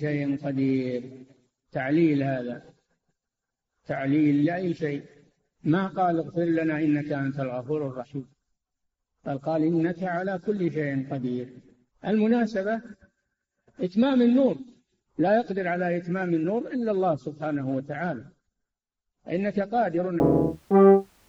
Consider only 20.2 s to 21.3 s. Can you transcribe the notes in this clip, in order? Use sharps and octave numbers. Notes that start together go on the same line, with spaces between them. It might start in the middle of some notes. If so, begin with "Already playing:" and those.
Already playing: D#2 C#3 E3
G3 G4